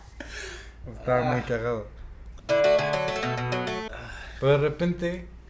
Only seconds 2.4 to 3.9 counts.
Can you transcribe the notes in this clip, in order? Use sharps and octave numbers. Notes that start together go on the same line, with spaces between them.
D3 E4
A3 F#4
D3 G#4
F#3 A4
A3
A4
B2
B2
F#3
A3